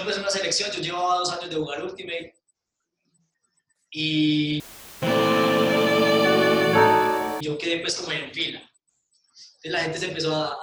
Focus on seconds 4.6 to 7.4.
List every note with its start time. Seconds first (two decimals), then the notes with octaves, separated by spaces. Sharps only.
5.03 A#2 E3 A3 C4 D5
6.25 F#4
6.73 D#4 A4 C#5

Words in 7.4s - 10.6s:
yo quedé pues como en fila. Entonces la gente se empezó